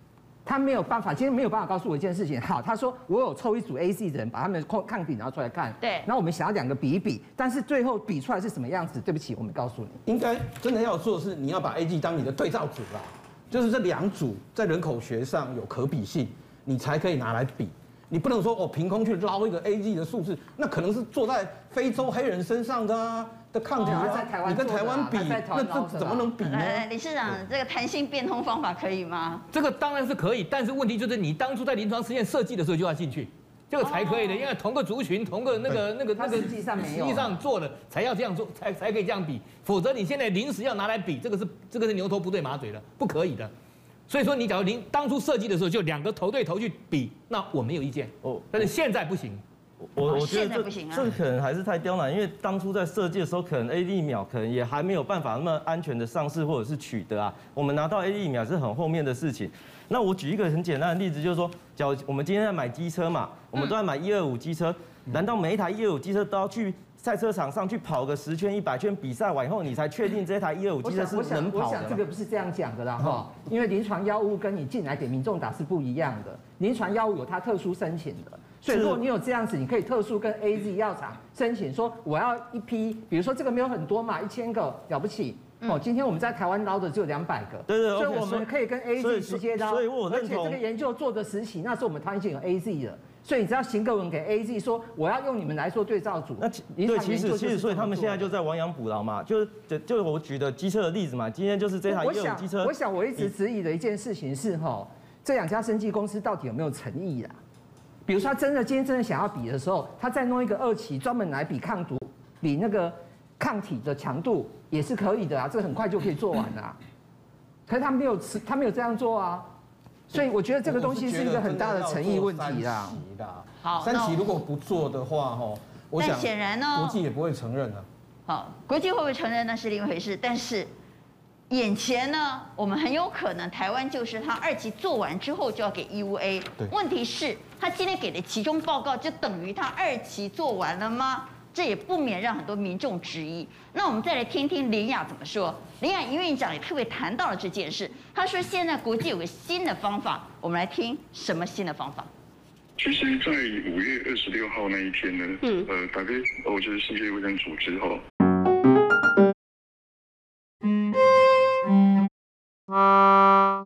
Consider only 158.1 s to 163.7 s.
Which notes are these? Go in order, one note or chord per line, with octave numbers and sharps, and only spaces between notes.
F#2
F#4
C3
G#4
F6
F6
G3
G#3
C5
G3
G3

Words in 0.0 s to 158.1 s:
他没有办法，今天没有办法告诉我一件事情。好，他说我有抽一组 AZ 的人，把他们的抗抗体拿出来看。对。然后我们想要两个比一比，但是最后比出来是什么样子？对不起，我没告诉你。应该真的要做的是，你要把 A、G 当你的对照组啦，就是这两组在人口学上有可比性，你才可以拿来比。你不能说我凭空去捞一个 A G 的数字，那可能是坐在非洲黑人身上的啊。的抗体啊，你跟台湾比，那这怎么能比呢？理事长，这个弹性变通方法可以吗？这个当然是可以，但是问题就是你当初在临床实验设计的时候就要进去，这个才可以的，因为同个族群、同个那个那个那个，实际上没有实际上做的才要这样做，才才可以这样比，否则你现在临时要拿来比，这个是这个是牛头不对马嘴的，不可以的。所以说，你假如临当初设计的时候就两个头对头去比，那我没有意见哦，但是现在不行。我我觉得这这可能还是太刁难，因为当初在设计的时候，可能 A D 疫苗可能也还没有办法那么安全的上市或者是取得啊。我们拿到 A D 疫苗是很后面的事情。那我举一个很简单的例子，就是说，假如我们今天在买机车嘛，我们都在买一二五机车，难道每一台一二五机车都要去赛车场上去跑个十圈、一百圈比赛 完以后，你才确定这台一二五机车是能跑的？我想这个不是这样讲的啦，哈，因为临床药物跟你进来给民众打是不一样的，临床药物有它特殊申请的。所以，如果你有这样子，你可以特殊跟 AZ 药厂申请说，我要一批，比如说这个没有很多嘛，一千个了不起哦。今天我们在台湾捞的只有两百个，对对，所以我们可以跟 AZ 直接捞。所以我。而且这个研究做的时期，那时候我们台湾已经有 AZ 了，所以你只要行个文给 AZ 说，我要用你们来做对照组。那对，其实其实所以他们现在就在亡羊补牢嘛，就是就就是我举的机车的例子嘛。今天就是这台一二五机车。我想我一直质疑的一件事情是哈，这两家生技公司到底有没有诚意啊？比如说，他真的今天真的想要比的时候，他再弄一个二期专门来比抗毒、比那个抗体的强度也是可以的啊，这个很快就可以做完啊。可是他没有吃，他没有这样做啊，所以我觉得这个东西是一个很大的诚意问题啦。好，三期如果不做的话，哈，我想显然呢，国际也不会承认啊。好，国际会不会承认那是另一回事，但是。眼前呢，我们很有可能台湾就是他二期做完之后就要给 EUA。对。问题是，他今天给的其中报告就等于他二期做完了吗？这也不免让很多民众质疑。那我们再来听听林雅怎么说。林雅营运长也特别谈到了这件事，他说现在国际有个新的方法，我们来听什么新的方法？其实，在 五月二十六号那一天呢，嗯，呃，WHO 就是世界卫生组织哈，